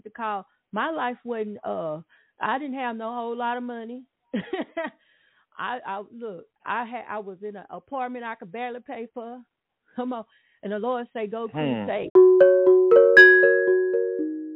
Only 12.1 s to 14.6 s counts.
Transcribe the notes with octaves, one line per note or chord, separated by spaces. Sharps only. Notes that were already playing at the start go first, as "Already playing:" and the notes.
F#4
C#5
F#4
A#4 C#5
F#4 G#6
A#4 C#5
F#4
A#4 C#5
D#4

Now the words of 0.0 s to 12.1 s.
the call, my life wasn't. Uh, I didn't have no whole lot of money. I, I look. I had. I was in an apartment I could barely pay for. Come on. And the Lord say, "Go crusade."